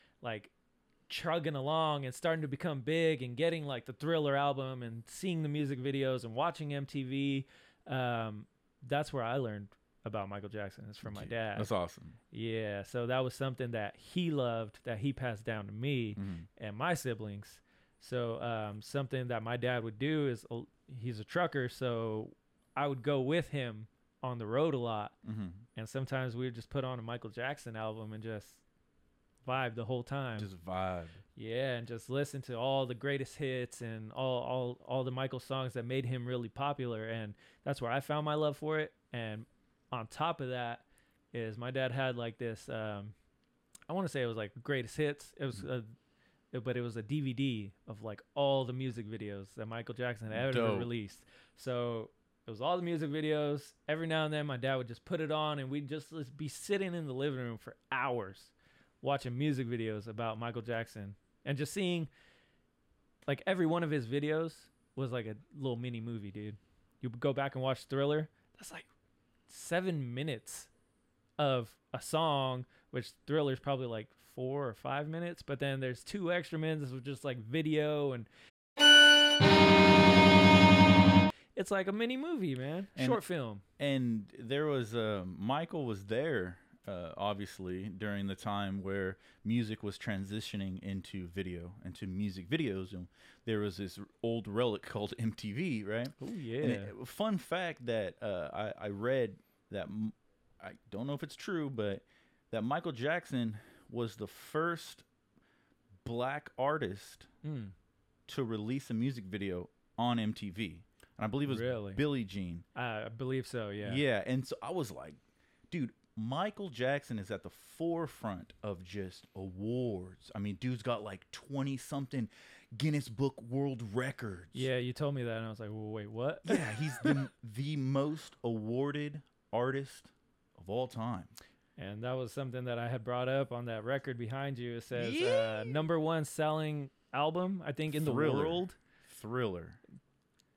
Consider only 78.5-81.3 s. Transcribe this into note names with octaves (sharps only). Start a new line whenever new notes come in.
D4 F#6
F#2 G3 D#4